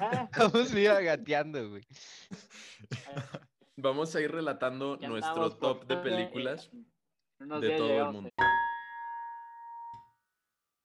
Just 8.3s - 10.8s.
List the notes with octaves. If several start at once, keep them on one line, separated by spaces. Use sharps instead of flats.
A#5 G#6